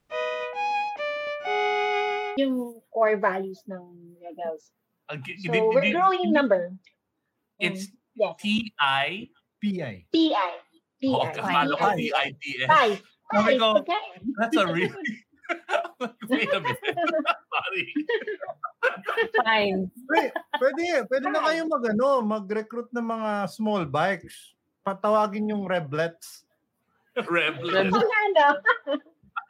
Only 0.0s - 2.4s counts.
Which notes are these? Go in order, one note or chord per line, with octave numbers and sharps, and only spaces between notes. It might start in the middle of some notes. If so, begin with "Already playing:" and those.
B4 D#5
G#5
D5
G#4 F#5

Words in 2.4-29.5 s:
yung core values ng Rebels. Uh, g- So, did- we're did- growing in number. It's Yes. T-I. PI. PI. PI. Oh, PI. T-I-T-S. Pie. Sabi Pie. ko, Pagkain. That's a really... Wait a minute. Sorry. Fine. Pwede, pwede, pwede na kayo mag, ano, mag-recruit ng mga small bikes. Patawagin yung reblets. Rebel. Ano ano?